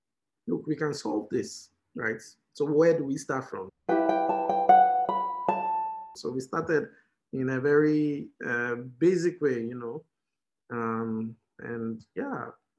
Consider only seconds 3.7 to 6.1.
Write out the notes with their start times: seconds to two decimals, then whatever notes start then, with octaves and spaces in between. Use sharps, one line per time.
3.89 E4 G4 B4 G5
4.09 G5
4.29 A5
4.49 G5
4.69 F#5
5.09 B5
5.48 A5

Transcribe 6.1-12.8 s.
So we started in a very uh, basic way, you know, um, and yeah,